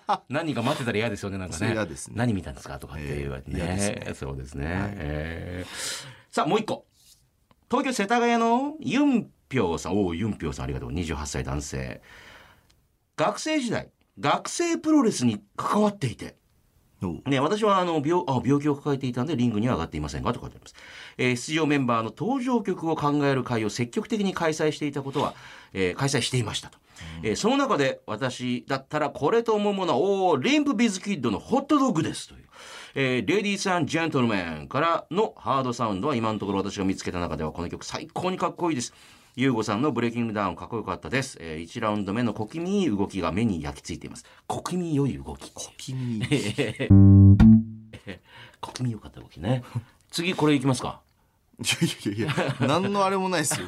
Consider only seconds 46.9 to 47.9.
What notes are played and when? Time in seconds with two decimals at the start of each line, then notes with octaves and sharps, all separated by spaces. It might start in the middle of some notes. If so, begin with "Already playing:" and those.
Already playing: G2
47.40 A2